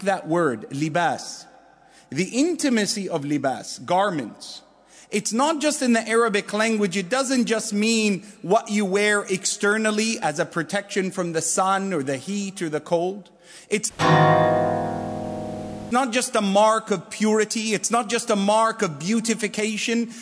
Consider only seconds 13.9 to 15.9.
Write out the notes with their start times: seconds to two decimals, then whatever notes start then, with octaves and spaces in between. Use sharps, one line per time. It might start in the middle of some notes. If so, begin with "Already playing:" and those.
13.99 G#2 D#3 E3 B3 F4 F#4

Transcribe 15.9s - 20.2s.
not just a mark of purity. It's not just a mark of beautification.